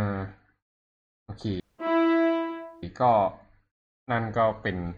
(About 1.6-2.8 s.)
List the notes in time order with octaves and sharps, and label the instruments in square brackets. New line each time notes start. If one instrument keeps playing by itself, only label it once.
[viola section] E4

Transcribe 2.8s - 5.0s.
ก็นั่นก็เป็น